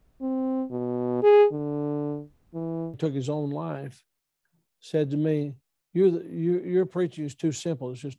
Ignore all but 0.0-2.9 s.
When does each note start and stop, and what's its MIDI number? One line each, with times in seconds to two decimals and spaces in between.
0.22 0.64 60
0.71 1.22 47
1.22 1.45 68
1.52 2.22 50
2.54 2.90 52